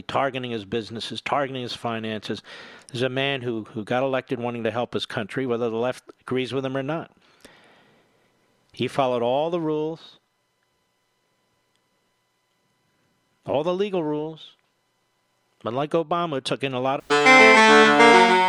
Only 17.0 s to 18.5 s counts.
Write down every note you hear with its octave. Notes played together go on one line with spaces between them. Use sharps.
D3
C4
A3
A3
D3
D3
A#3
F#3
F#3